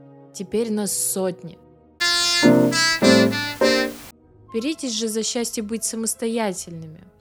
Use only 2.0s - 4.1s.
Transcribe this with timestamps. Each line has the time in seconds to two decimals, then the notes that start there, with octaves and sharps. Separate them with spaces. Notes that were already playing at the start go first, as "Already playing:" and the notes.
Already playing: F4
2.42 C3 F3 A#3 D4
2.72 E4
3.01 A2 G3 C4 D4
3.30 D4
3.61 A#3 C4 D4 G4 C5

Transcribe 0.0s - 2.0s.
Теперь нас сотни.